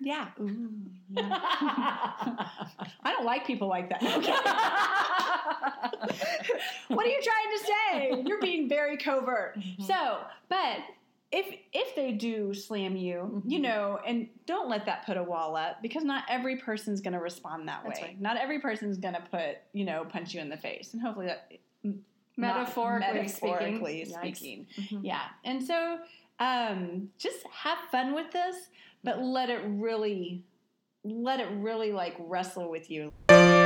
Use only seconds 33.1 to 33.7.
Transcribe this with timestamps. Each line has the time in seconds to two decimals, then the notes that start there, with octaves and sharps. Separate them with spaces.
33.29 F3 D5